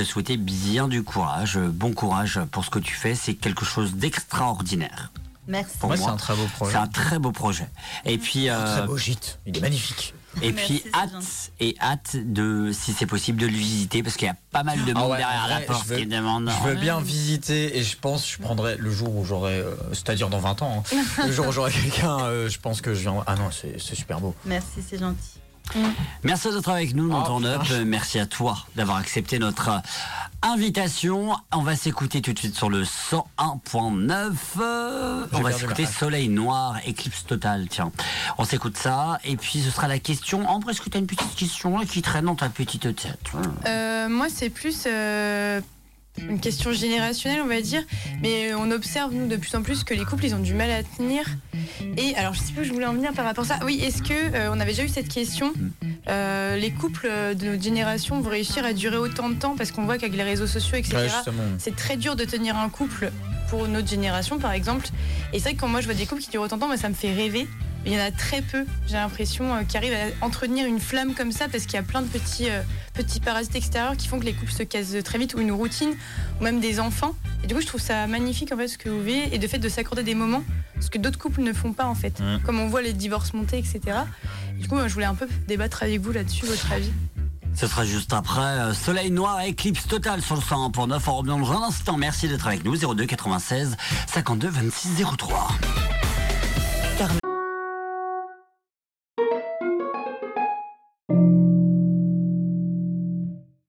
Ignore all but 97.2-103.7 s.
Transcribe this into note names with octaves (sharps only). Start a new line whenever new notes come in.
F#4
A#4
E5
F4
C#5
G#5
C5
G#4
G#5
C3 F3 D#4 D5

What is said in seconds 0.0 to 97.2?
souhaiter bien du courage, bon courage pour ce que tu fais, c'est quelque chose d'extraordinaire. Merci. Pour Ouais, moi, c'est un très beau projet. C'est un très beau projet. Et puis, Un très beau gîte. Il est magnifique. Et Merci, puis hâte et hâte de, si c'est possible, de le visiter parce qu'il y a pas mal de Ah monde ouais, derrière la porte je veux- qui demande. Je veux bien visiter et je pense que je prendrai le jour où j'aurai, euh, c'est-à-dire dans 20 ans, hein, le jour où j'aurai quelqu'un, euh, je pense que je viendrai. Ah non, c'est c'est super beau. Merci, c'est gentil. Merci d'être avec nous dans Oh, ton up. putain. Merci à toi d'avoir accepté notre euh, invitation. On va s'écouter tout de suite sur le 101.9. Euh, J'ai on va s'écouter Soleil Noir, Éclipse Totale. Tiens, on s'écoute ça. Et puis ce sera la question. Ambre, est-ce que tu as une petite question qui traîne dans ta petite tête? Euh, moi, c'est plus euh, une question générationnelle, on va dire. Mais on observe, nous, de plus en plus que les couples, ils ont du mal à tenir. Et alors, je sais pas où je voulais en venir par rapport à ça. Oui, est-ce que, euh, on avait déjà eu cette question, euh, les couples de notre génération vont réussir à durer autant de temps Parce qu'on voit qu'avec les réseaux sociaux, etc., Ouais, c'est très dur de tenir un couple pour notre génération, par exemple. Et c'est vrai que quand moi je vois des couples qui durent autant de temps, moi, ça me fait rêver. Mais il y en a très peu, j'ai l'impression, euh, qui arrivent à entretenir une flamme comme ça parce qu'il y a plein de petits, euh, petits parasites extérieurs qui font que les couples se cassent très vite ou une routine ou même des enfants. Et du coup, je trouve ça magnifique en fait ce que vous vivez et de fait de s'accorder des moments, ce que d'autres couples ne font pas en fait. Mm. Comme on voit les divorces monter, etc. Du coup, moi, je voulais un peu débattre avec vous là-dessus, votre avis. Ce sera juste après euh, Soleil Noir, Éclipse Totale sur le 101.9. On revient dans un instant. Merci d'être avec nous. 02 96 52 26 03. Turn